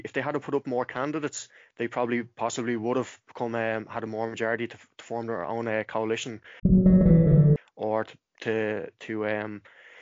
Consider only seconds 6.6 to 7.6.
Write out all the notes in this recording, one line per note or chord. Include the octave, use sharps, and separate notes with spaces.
F#3
F#3
F#3
E3
D3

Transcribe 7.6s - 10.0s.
or to to, to um